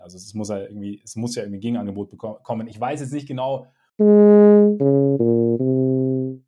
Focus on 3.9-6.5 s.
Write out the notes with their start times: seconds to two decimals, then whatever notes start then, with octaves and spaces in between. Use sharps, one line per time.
4.00 G#3
4.80 C#3
5.20 A#2
5.59 C3